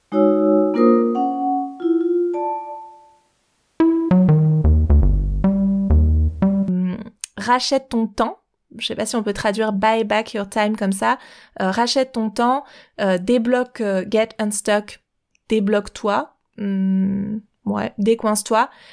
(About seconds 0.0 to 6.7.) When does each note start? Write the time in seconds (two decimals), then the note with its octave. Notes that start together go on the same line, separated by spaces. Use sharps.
0.12 G#3 D#4 F#4 C#5 G#5 E6
0.74 A#3 D4 F4 A#4 C5 D#6
1.15 C#4 F#5
1.80 E4 F4
2.01 F4
2.34 D5 A5
3.80 E4
4.11 F#3
4.29 D#3
4.64 D#2
4.90 D2
5.02 G1
5.44 G3
5.90 D#2
6.42 G3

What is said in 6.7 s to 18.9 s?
rachète ton temps je sais pas si on peut traduire buy back your time comme ça, rachète ton temps, débloque, get unstuck, débloque-toi, Hmm, ouais, décoince-toi,